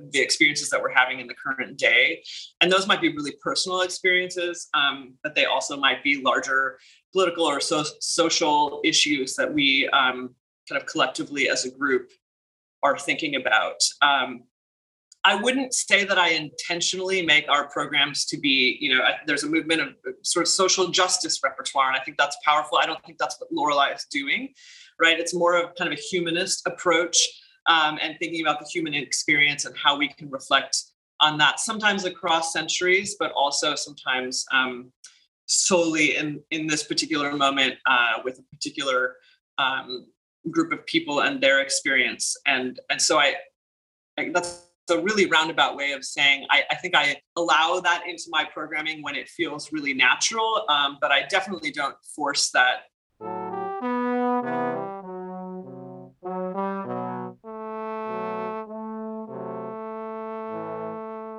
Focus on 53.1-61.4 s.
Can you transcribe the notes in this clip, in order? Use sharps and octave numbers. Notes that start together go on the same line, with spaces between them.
A2 F#3 A4
G4
B3
C3 E3 B3
G3
F#3
C3 F#3
F#3
G3
B2 F#3
A3
B2 F#3
A3
C3 F#3 A3
A2 E3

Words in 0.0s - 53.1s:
the experiences that we're having in the current day. And those might be really personal experiences um, but they also might be larger political or so- social issues that we um, kind of collectively as a group are thinking about. Um, i wouldn't say that i intentionally make our programs to be you know there's a movement of uh, sort of social justice repertoire and i think that's powerful. I don't think that's what lorelei is doing right? It's more of kind of a humanist approach um, and thinking about the human experience and how we can reflect on that sometimes across centuries but also sometimes um, solely in in this particular moment uh, with a particular um, group of people and their experience. And and so I, I that's a really roundabout way of saying I, I, think I allow that into my programming when it feels really natural, um, but I definitely don't force that